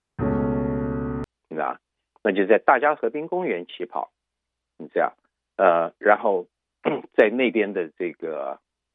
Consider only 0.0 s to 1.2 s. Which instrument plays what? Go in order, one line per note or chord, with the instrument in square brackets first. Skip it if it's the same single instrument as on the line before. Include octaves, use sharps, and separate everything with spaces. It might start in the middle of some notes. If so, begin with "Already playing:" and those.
[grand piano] C#2 B2 A3 C#4